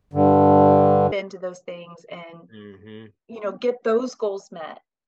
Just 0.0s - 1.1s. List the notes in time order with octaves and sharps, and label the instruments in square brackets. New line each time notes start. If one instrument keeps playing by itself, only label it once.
[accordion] G2 D3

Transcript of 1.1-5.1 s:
into those things and mm-hmm. you know get those goals met